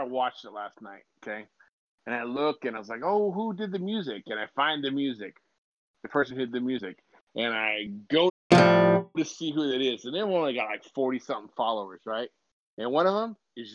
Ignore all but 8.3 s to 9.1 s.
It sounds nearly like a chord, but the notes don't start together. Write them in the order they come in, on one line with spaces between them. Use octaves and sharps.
F3 A2 G3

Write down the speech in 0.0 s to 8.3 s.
I watched it last night, okay, and I look and I was like, oh, who did the music? And I find the music, the person who did the music, and I go